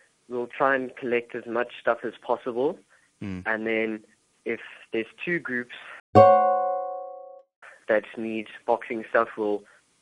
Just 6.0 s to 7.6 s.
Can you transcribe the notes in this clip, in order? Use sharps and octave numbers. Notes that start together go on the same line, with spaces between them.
C5 C#5 F#5